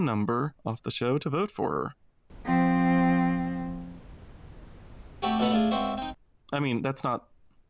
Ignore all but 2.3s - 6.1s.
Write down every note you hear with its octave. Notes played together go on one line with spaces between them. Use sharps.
F3 C4
A3 C4 F#4 G4
A1 B2 A4 B4 F#5 A#5
A3 D4 F4 G#4
C#2 C4 F#4 C5 E5
C4 D#4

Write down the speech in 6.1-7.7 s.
I mean, that's not,